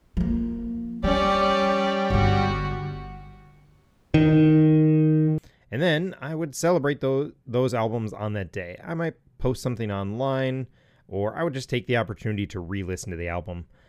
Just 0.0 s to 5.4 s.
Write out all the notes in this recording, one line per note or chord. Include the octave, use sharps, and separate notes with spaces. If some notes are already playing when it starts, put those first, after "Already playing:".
F3 A#3
F3 G3 C#4 D5
G1 D3 F#4
D#3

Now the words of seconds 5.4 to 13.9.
And then I would celebrate those, those albums on that day. I might post something online or I would just take the opportunity to re listen to the album.